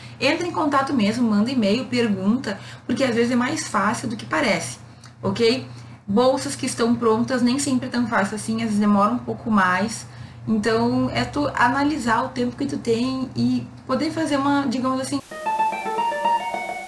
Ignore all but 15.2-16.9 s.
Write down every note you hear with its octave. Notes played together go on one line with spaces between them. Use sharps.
D#5
A5
A5
G5
A4
A#5
D5
A#5
F#5
F#5
F#5